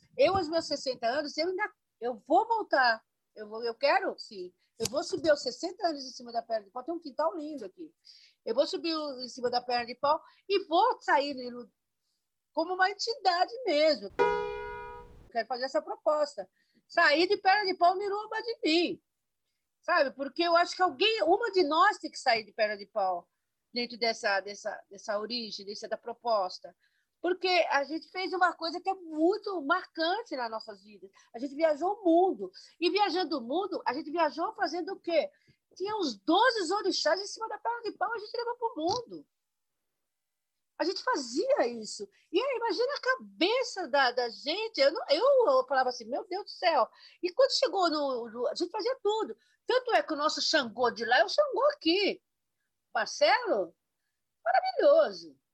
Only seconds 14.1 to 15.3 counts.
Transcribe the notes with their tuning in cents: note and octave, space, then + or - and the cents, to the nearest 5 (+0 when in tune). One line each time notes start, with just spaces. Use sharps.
G#4 +0 B4 -45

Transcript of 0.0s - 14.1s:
eu aos meus 60 anos, eu ainda eu vou voltar. Eu, vou, eu quero, sim. Eu vou subir aos 60 anos em cima da perna de pau. Tem um quintal lindo aqui. Eu vou subir em cima da perna de pau e vou sair como uma entidade mesmo.